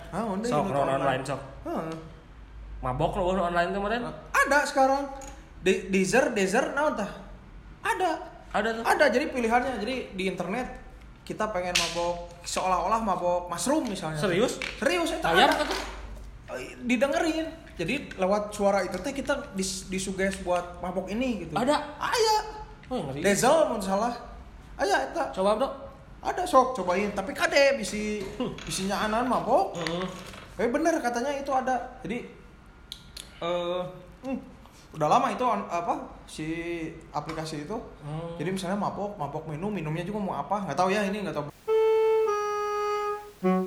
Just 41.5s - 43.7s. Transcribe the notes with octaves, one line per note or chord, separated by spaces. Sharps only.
A4
G#4
F#3